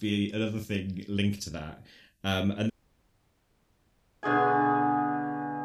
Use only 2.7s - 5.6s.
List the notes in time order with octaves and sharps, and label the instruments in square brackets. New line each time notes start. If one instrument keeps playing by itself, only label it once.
[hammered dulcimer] B2 D3 G#4 G#5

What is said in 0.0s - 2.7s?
be another thing linked to that. Um, and